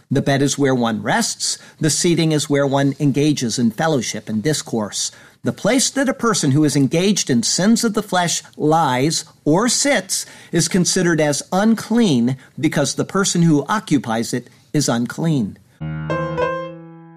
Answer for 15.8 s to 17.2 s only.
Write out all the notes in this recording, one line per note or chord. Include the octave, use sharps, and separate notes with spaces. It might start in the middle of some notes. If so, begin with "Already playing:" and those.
Already playing: D#2
E3 C5
B4
C5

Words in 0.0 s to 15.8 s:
The bed is where one rests. The seating is where one engages in fellowship and discourse. The place that a person who is engaged in sins of the flesh lies or sits is considered as unclean because the person who occupies it is unclean.